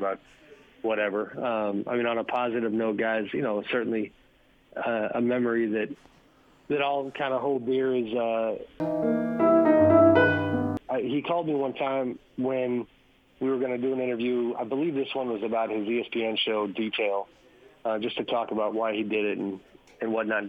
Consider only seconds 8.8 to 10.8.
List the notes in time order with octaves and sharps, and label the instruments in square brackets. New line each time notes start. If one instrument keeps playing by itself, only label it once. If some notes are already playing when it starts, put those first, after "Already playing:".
Already playing: [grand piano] E3 [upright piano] D#4
[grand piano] A#3
[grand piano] G3 [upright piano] E4
[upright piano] D#4
[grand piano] G2
[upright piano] E4
[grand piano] D#3 [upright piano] B4
[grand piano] B3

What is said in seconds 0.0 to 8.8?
about whatever. Um, I mean, on a positive note, guys, you know, certainly uh, a memory that that I'll kind of hold dear is uh,